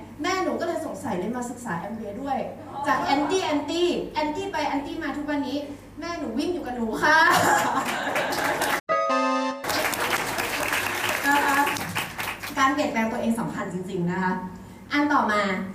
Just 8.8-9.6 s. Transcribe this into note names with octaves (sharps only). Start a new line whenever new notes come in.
C#5 E5 D#6
C4 C5 A5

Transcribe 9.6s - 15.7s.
นะคะการเปลี่ยนแปลงตัวเองสำคัญจริง ๆนะคะอันต่อมา